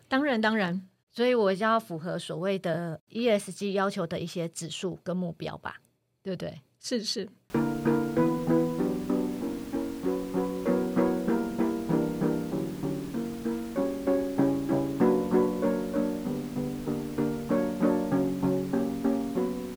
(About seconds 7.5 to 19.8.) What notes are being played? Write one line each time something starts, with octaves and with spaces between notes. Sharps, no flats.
D3 A#3 E4 A#4
D3 A#3 E4 A#4
E3 B3 E4 B4
E3 B3 E4 B4
F#3 B3 D4 G4
F#3 B3 D4 G4
A#3 C#4 E4 A#4
A#3 C#4 E4 A#4
F#3 C#4 F#4 B4
F#3 C#4 F#4 B4
F#3 B3 E4 A#4 C#5
F#3 B3 E4 A#4 C#5
G3 A#3 E4 A#4
G3 A#3 E4 A#4
E3 G3 A#3 D4 A#4
E3 G3 A#3 D4 A#4
D3 F#3 C#4 E4 G4
D3 F#3 C#4 E4 G4
A#3 E4 A#4
A#3 E4 A#4
G3 C#4 F#4 C#5
G3 C#4 F#4 C#5
C#3 G3 C#4 E4
C#3 G3 C#4 E4
F#3 A#3 D4 F#4 B4
F#3 A#3 D4 F#4 B4
F#3 A#3 D4 A#4 C#5
F#3 A#3 D4 A#4 C#5
D3 G3 B3
D3 G3 B3
D3 A#3 D4 G4 A#4
D3 A#3 D4 G4 A#4
F#3 A#3 D4 A#4 C#5
F#3 A#3 D4 A#4 C#5
C#3 F#3 C#4
C#3 F#3 C#4
A#3 C#4 G4
A#3 C#4 G4
F#3 B3 F#4 B4